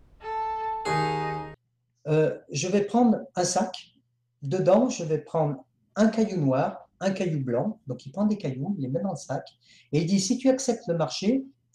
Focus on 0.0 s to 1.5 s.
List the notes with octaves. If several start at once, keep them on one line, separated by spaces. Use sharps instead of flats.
A4
D#2 D#4 G#4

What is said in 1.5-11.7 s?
Je vais prendre un sac. Dedans, je vais prendre un caillou noir, un caillou blanc. Donc, il prend des cailloux, il les met dans le sac. Et il dit, si tu acceptes le marché,